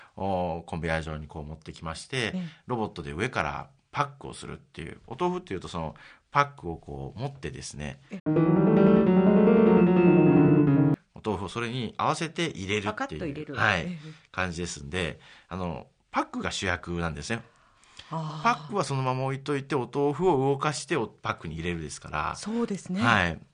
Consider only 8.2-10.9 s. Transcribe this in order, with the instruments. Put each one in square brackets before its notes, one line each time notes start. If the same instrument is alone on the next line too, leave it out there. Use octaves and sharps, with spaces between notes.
[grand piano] D#3
E3
F#3
G3
A3
G3
A3
G3
F#3
G3
G#3
A3
A#3
A3
F#3
F3
F#3
F3
D#3
D#3
C#3
D#3
D3
D#3
D3
C#3
D#3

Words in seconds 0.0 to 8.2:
う、はい、コンベヤー上にこう持ってきましてロボットで上からパックをするっていうお豆腐っていうとそのパックをこう持ってですね